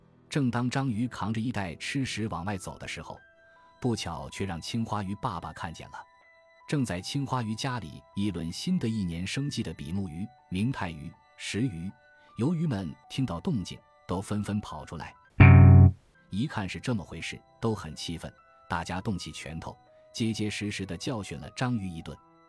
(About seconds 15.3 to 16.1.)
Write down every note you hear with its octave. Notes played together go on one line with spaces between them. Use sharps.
F#2 C3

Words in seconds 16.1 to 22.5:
一看是这么回事，都很气愤，大家动起拳头，结结实实的教训了章鱼一顿。